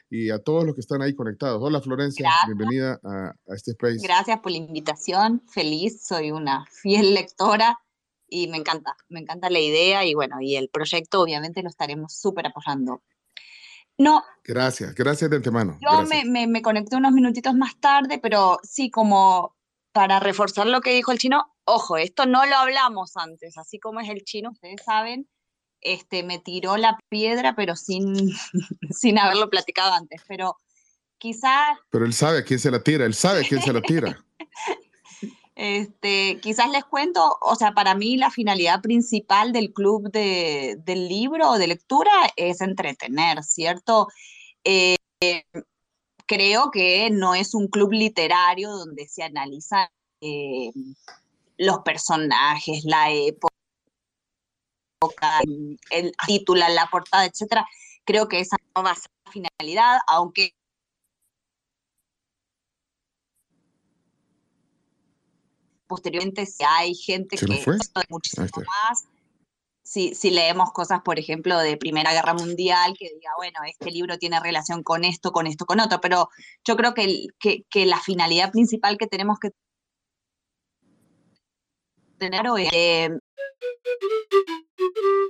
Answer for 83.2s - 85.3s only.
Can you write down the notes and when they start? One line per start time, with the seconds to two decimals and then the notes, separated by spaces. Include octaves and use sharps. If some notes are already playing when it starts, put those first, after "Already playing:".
83.38 C#5
83.62 B4
83.85 B4
84.01 G4
84.08 A4
84.32 G4
84.47 E4
84.79 F#4
84.95 A4
85.01 G4